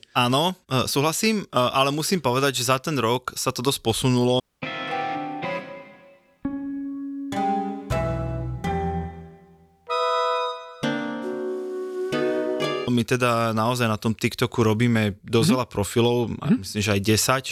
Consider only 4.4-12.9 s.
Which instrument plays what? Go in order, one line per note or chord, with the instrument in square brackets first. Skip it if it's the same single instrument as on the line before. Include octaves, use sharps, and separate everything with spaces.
[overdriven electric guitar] D#3 F4 [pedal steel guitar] C4 E5
[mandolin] F#4 G4 [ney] B4
[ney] D4
[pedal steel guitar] F3 C4 B5 [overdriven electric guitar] G#3 C5 [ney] C#5
[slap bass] C#4
[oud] G3 G#3
[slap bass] B1 [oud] F#2 E3 E5
[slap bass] E2 F3 [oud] G4
[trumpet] B4 [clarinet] E5 [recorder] D#6
[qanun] A#3 C4 D4
[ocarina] F#4
[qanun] B3 D#4 A4
G#4 D5 F5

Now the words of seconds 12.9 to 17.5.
My teda naozaj na tom TikToku robíme dosť veľa profilov, a myslím, že aj 10,